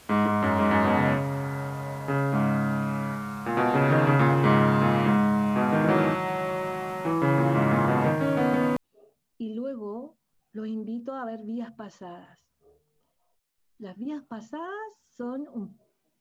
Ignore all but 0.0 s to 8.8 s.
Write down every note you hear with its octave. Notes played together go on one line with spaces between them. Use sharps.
G#2
G#2
F#2
G#2
F#2
B2
C#3
C#3
G#2
A#2
B2
C#3
D#3
C#3
A#2
A#2
G#2
A#2
G#2
B2
D#3
E3
F#3
E3
C#3
A#2
G#2
A#2
B2
D#3
C#4
B3
B3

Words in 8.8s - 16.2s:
Y luego los invito a ver vías pasadas las vías pasadas son un,